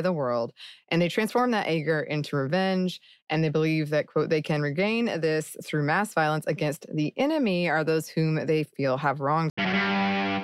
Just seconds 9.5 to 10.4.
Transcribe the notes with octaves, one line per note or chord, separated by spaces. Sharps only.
G2
F#2
G2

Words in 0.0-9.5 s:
the world and they transform that anger into revenge. And they believe that, quote, they can regain this through mass violence against the enemy are those whom they feel have wronged